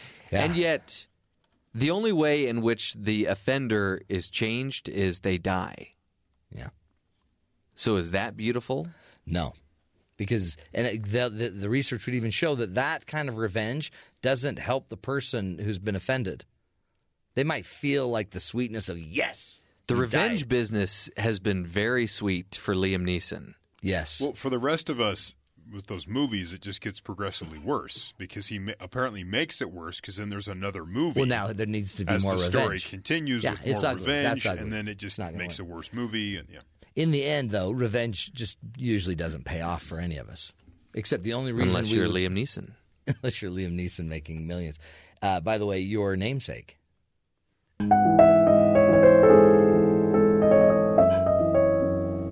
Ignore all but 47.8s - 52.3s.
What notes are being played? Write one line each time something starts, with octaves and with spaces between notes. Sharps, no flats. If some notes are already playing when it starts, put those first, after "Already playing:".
Already playing: G#2
F#5
E3
E5
G#2 D#5
C#5
E3 C#5
C5
A4
G#2 G#4
E3
G#2 A4
D#5
C#5
E3 D#5
D#5
F#2 E5
D#5
E3
C#5
F#2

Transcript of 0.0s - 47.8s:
Yeah. And yet, the only way in which the offender is changed is they die. Yeah. So is that beautiful? No, because and the, the the research would even show that that kind of revenge doesn't help the person who's been offended. They might feel like the sweetness of yes, The you revenge died. business has been very sweet for Liam Neeson. Yes, Well, for the rest of us, with those movies, it just gets progressively worse because he ma- apparently makes it worse because then there's another movie. well now there needs to be as more the revenge. story continues Yeah, with it's more ugly. revenge, That's ugly. and then it just not makes win. a worse movie. And yeah, In the end, though, revenge just usually doesn't pay off for any of us. Except the only reason Unless we you're would- Liam Neeson. unless you're Liam Neeson making millions. Uh, by the way, your namesake,